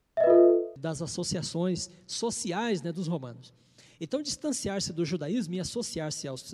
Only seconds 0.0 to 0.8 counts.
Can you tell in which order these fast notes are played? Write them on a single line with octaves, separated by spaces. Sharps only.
E5 D#5 B4 F4 A4